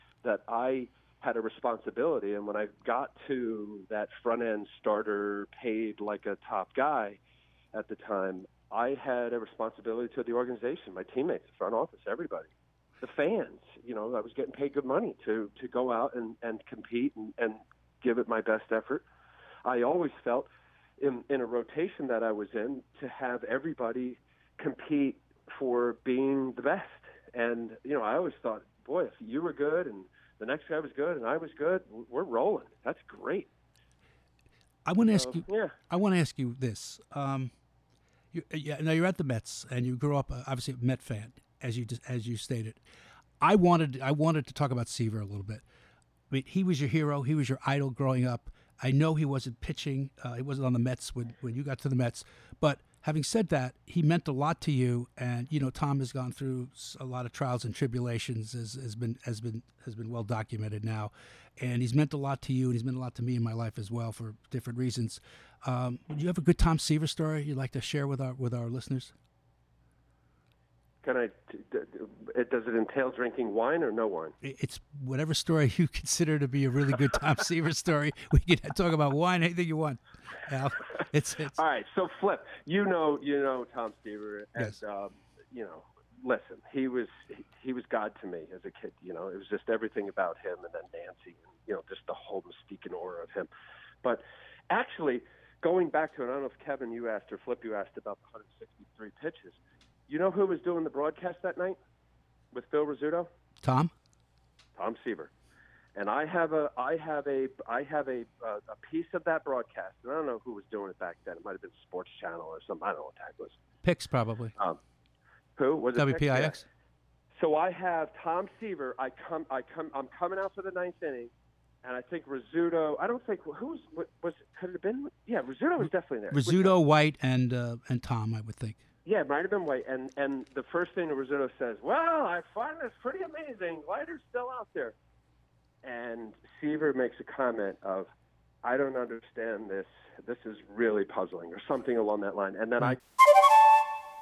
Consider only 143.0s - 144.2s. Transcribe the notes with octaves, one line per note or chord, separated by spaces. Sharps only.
C6
D5
G5
C#6
A5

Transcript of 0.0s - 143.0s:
that I had a responsibility. And when I got to that front end starter, paid like a top guy at the time, I had a responsibility to the organization, my teammates, the front office, everybody, the fans. You know, I was getting paid good money to to go out and and compete and, and give it my best effort. I always felt in in a rotation that I was in to have everybody compete for being the best. And you know, I always thought, boy, if you were good and the next guy was good and I was good, we're rolling. That's great. I want to ask you. yeah. I want to ask you this. Um, you, yeah, now you're at the Mets, and you grew up uh, obviously a Met fan, as you as you stated. I wanted I wanted to talk about Seaver a little bit. I mean, he was your hero. He was your idol growing up. I know he wasn't pitching. Uh, he wasn't on the Mets when, when you got to the Mets. But having said that, he meant a lot to you. And you know, Tom has gone through a lot of trials and tribulations, as has been has been has been well documented now. And he's meant a lot to you, and he's meant a lot to me in my life as well for different reasons. Um, would you have a good Tom Seaver story you'd like to share with our with our listeners? Can I? T- d- d- it, does it entail drinking wine or no wine? It's whatever story you consider to be a really good Tom Seaver story. We can talk about wine, anything you want. Al, it's it's All right, so Flip, you know, you know Tom Seaver, and Yes. um, you know, listen, he was he was God to me as a kid. You know, it was just everything about him, and then Nancy, and you know, just the whole mystique and aura of him. But actually, going back to it, I don't know if Kevin you asked or Flip you asked about the 163 pitches. You know who was doing the broadcast that night with Phil Rizzuto? Tom. Tom Seaver. And I have a I have a I have a uh, a piece of that broadcast. And I don't know who was doing it back then. It might have been Sports Channel or something. I don't know what that was. Picks probably. Um, who was it? WPIX. Yeah. So I have Tom Seaver. I come I come I'm coming out for the ninth inning, and I think Rizzuto. I don't think who was was, was could it have been? Yeah, Rizzuto was definitely there. Rizzuto, White, and uh, and Tom, I would think. Yeah, it might have been White. And and the first thing Rizzuto says, "Well, I find this pretty amazing. Leiter's still out there." And Seaver makes a comment of, "I don't understand this. This is really puzzling," or something along that line. And then I hmm.